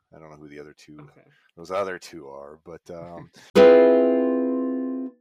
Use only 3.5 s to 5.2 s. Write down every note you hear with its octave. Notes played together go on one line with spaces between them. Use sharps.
C4 E4 F4 G#4 B4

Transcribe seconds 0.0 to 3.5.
I don't know who the other two okay. those other two are, but um,